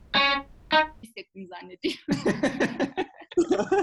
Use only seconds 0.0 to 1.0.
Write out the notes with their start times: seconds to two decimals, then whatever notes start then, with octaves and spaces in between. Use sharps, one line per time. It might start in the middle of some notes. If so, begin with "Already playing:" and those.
0.15 C#4
0.72 D#4